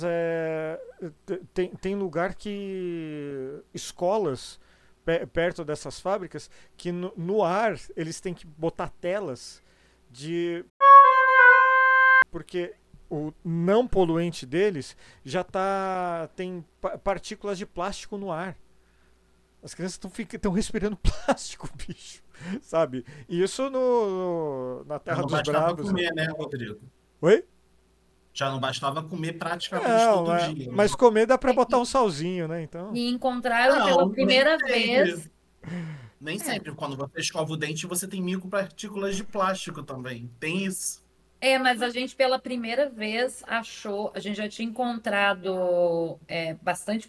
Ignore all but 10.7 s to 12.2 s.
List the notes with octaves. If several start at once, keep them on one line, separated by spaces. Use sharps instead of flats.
C#5
C5
C5
B4
C5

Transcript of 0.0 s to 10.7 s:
É, tem, tem lugar que. escolas perto dessas fábricas que no, no ar eles têm que botar telas de.